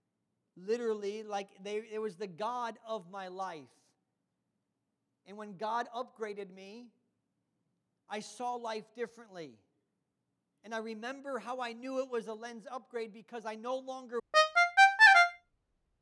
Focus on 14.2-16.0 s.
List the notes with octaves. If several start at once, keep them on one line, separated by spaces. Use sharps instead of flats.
D#5
F5
G5
A5
G5
F5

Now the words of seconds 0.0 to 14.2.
literally, like they, it was the God of my life. And when God upgraded me, I saw life differently. And I remember how I knew it was a lens upgrade because I no longer